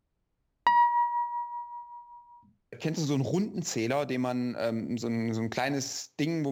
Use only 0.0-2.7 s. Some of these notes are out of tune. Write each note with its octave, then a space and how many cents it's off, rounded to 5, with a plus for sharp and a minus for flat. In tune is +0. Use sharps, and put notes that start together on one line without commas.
A#5 +45